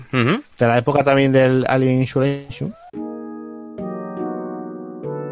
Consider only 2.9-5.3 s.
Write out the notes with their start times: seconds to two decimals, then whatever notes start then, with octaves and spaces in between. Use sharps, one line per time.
2.93 A#3 D#4 G#4
3.78 E3 F#3 A#3 G4 D#5
4.17 B3 D#4 F4 F#4
5.03 D3 A4 B4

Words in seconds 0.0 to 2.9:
Ujú. de la época también del Alien Isolation,